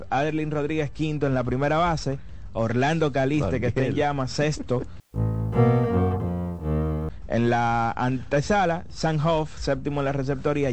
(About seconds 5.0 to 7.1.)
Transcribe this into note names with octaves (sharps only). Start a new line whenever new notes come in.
A1
B2 A#3
F#2
F2
D#2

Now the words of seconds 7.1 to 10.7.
en la antesala. San Hoff, séptimo en la receptoría.